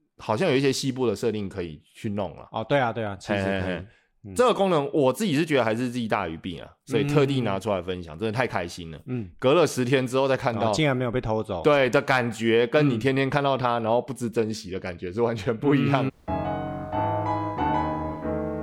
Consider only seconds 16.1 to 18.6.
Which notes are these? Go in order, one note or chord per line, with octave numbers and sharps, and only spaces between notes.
F#1 F#2 D#3 E5 G#5
D#5 F#5
G#1 G#2 E3 F#5 A5
G#5 B5
E1 D#2 D#3 F#5 A5
G#5 B5
E2 D#3 A3